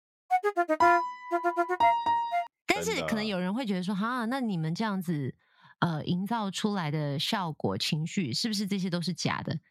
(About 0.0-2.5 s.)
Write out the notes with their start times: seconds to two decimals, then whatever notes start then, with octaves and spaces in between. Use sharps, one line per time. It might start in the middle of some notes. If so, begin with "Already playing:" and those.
0.30 F#5
0.43 G#4
0.56 F4
0.68 D#4
0.80 F4 B5
1.30 F4
1.43 F4
1.56 F4
1.68 F#4
1.80 F5 A#5
2.06 A#5
2.31 F5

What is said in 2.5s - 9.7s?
但是可能有人会觉得说，哈，那你们这样子呃营造出来的效果、情绪，是不是这些都是假的？